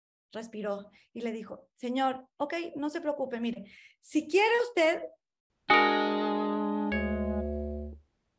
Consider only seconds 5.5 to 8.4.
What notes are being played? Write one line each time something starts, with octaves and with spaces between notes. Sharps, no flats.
G#3 D4 F#4 A#4 G#5 D#6
D2 C#5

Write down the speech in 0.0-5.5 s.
respiró y le dijo, señor, ok, no se preocupe, mire, si quiere usted